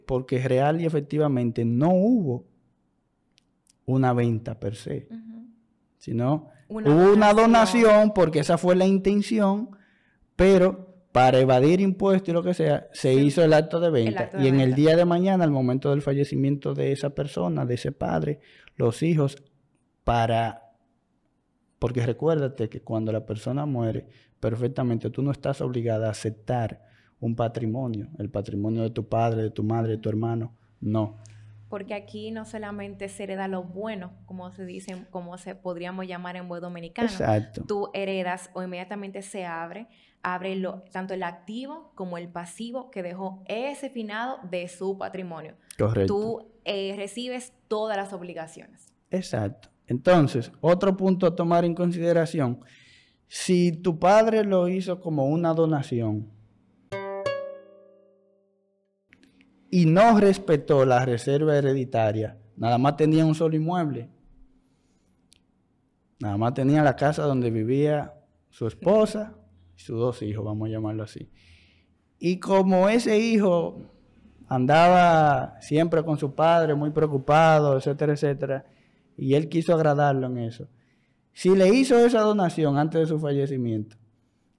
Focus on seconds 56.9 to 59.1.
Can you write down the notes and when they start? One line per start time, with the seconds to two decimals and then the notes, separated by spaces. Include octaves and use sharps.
56.92 G3
57.26 C#5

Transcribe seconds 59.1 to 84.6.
y no respetó la reserva hereditaria, Nada más tenía un solo inmueble. Nada más tenía la casa donde vivía su esposa y sus dos hijos, vamos a llamarlo así. Y como ese hijo andaba siempre con su padre, muy preocupado, etcétera, etcétera, y él quiso agradarlo en eso. Si le hizo esa donación antes de su fallecimiento,